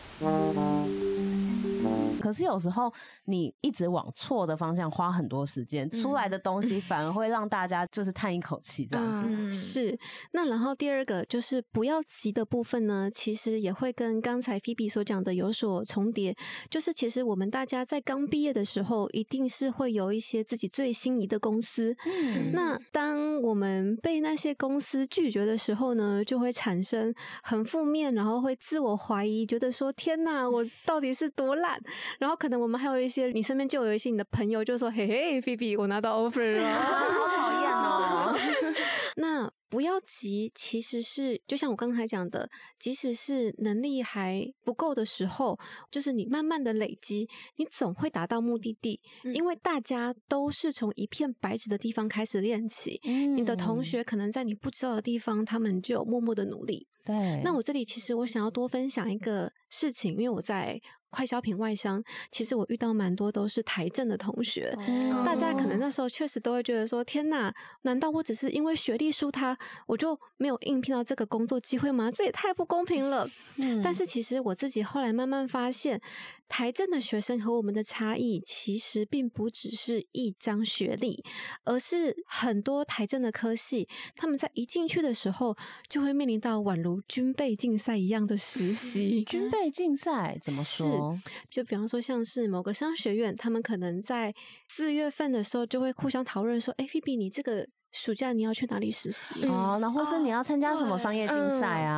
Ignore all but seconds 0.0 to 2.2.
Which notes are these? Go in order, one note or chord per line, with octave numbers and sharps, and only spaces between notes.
D#3 G3
G4
D3 G3
D4
G4
G4
G3
G3
A#3
G4
A2 A#3
D4